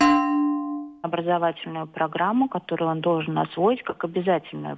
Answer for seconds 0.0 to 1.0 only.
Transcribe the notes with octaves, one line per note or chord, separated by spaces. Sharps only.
D4 F5 C6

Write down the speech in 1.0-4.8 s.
образовательную программу, которую он должен освоить как обязательную